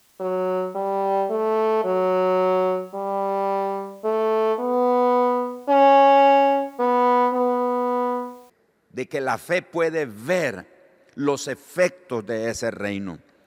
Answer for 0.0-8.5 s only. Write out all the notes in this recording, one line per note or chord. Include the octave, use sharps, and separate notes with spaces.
F#3
G3
A3
F#3
G3
A3
B3
C#4
B3
B3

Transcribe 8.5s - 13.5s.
de que la fe puede ver los efectos de ese reino.